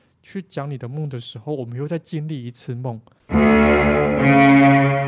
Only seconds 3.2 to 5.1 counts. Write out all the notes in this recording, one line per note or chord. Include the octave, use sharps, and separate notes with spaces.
D2
C#3